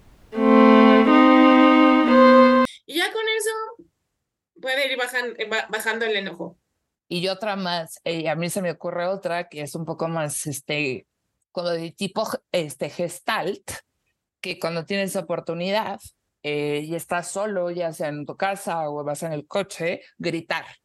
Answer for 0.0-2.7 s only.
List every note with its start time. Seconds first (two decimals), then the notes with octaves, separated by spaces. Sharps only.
0.37 A3 C4
1.10 C4 D#4
2.07 B3 C5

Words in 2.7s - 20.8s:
y ya con eso puede ir bajando, eh, bajando el enojo. Y otra más, eh, a mí se me ocurre otra que es un poco más, este, como de tipo, este, gestalt, que cuando tienes oportunidad eh, y estás solo, ya sea en tu casa o vas en el coche, gritar.